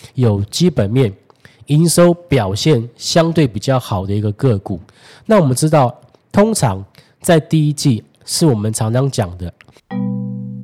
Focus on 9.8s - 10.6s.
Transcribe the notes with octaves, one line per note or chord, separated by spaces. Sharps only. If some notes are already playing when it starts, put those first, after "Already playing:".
B2 G3 B3